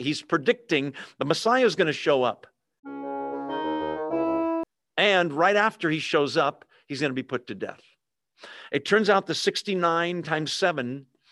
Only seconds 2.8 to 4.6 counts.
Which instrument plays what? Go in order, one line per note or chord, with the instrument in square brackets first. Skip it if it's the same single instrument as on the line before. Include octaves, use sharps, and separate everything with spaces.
[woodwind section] C#2 C#4
C#3
C#2
C#3
D#3 D#4
D#2
D#2
D#3
C#2 E4
C#2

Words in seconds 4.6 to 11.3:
And right after he shows up, he's going to be put to death. It turns out the 69 times 7